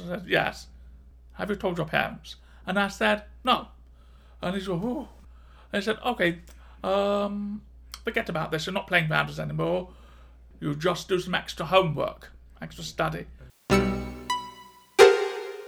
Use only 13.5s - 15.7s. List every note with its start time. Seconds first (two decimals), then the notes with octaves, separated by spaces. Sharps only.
13.70 B1 G3 E6 C#7
14.30 B5
14.99 G4 G#4 A#4 C5 F#5 A5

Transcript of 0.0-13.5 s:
I said, Yes. Have you told your parents? And I said, No. And he said, Oh. And he said, Okay, um, forget about this. You're not playing rounders anymore. You just do some extra homework, extra study.